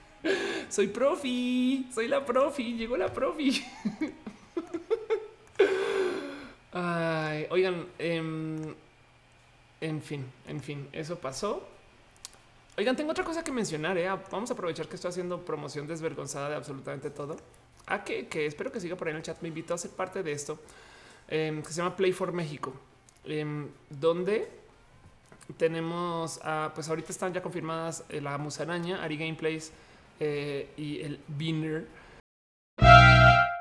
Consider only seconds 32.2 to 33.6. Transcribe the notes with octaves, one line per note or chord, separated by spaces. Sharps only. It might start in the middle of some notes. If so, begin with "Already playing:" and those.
B1 E5 F5 G5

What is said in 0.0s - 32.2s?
soy profi, soy la profi. Llegó la profi. Oigan, em, en fin, en fin, eso pasó. Oigan, tengo otra cosa que mencionar. ¿eh? Vamos a aprovechar que estoy haciendo promoción desvergonzada de absolutamente todo. A ah, que, espero que siga por ahí en el chat. Me invitó a ser parte de esto em, que se llama Play for México, em, donde tenemos, pues ahorita están ya confirmadas eh, la Musaraña, Ari Gameplays eh, y el Binner,